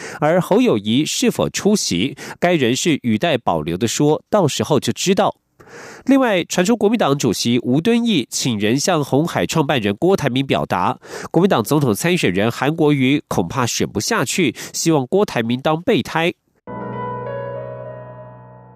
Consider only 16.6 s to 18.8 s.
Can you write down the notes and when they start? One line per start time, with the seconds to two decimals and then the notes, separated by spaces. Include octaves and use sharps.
16.67 B1 B2 G#3 B4
16.80 A#4
16.93 B4
17.26 C#5
17.47 C#5
17.56 D#5
17.85 D#5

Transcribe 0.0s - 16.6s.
而侯友谊是否出席，该人士语带保留的说，到时候就知道。另外，传出国民党主席吴敦义请人向红海创办人郭台铭表达，国民党总统参选人韩国瑜恐怕选不下去，希望郭台铭当备胎。